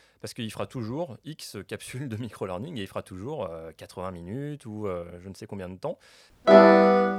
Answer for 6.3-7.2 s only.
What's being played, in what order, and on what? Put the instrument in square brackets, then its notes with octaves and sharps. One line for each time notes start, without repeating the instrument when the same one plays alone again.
[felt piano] G3 [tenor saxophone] B3 [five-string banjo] D4 E5 [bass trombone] E4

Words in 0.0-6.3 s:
Parce qu'il fera toujours X capsules de micro-learning et il fera toujours 80 euh, minutes ou je ne sais combien de temps.